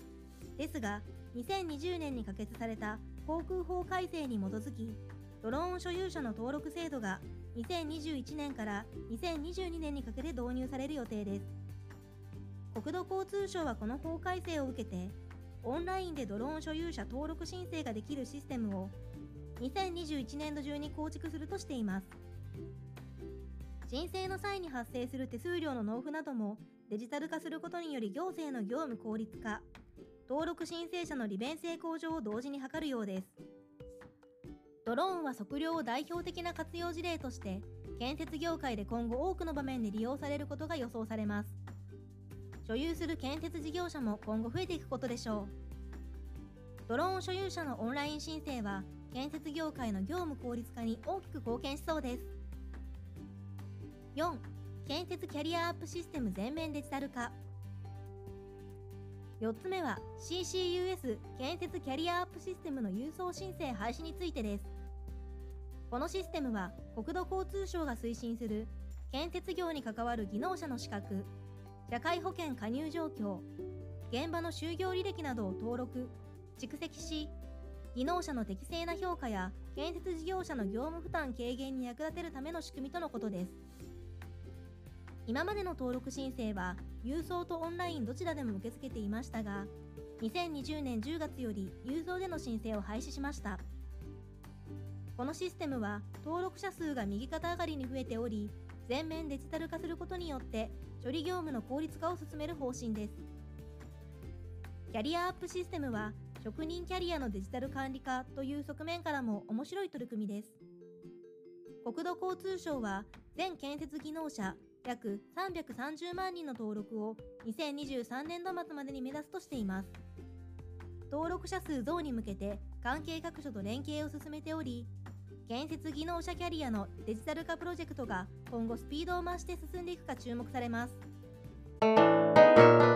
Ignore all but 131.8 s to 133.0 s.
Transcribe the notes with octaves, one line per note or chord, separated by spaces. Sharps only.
A3
A2 E3 D4
B3 D#4 G#4
A#2 A#4 C#5 E5
D4 B4